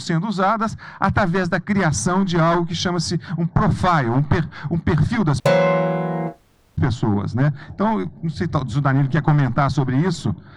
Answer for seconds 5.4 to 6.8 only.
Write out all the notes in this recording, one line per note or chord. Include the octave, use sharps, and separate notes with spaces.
E3 F#3 A#3 C5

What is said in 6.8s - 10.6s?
pessoas. Né? Então, não sei se o Danilo quer comentar sobre isso,